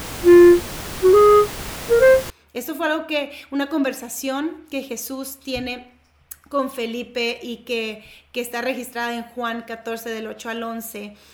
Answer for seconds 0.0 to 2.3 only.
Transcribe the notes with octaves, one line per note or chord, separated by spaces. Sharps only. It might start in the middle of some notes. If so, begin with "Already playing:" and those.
F4
F#4
G#4
A#4
C5